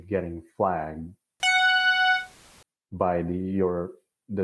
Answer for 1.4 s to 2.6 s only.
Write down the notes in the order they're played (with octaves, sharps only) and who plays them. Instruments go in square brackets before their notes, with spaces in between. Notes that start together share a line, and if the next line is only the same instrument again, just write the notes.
[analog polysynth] F#5